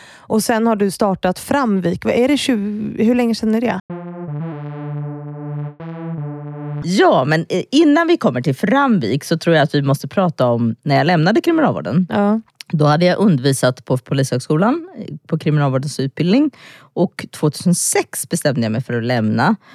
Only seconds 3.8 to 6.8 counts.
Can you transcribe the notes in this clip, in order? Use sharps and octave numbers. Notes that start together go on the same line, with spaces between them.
F3
D3
E3
D3
E3
D3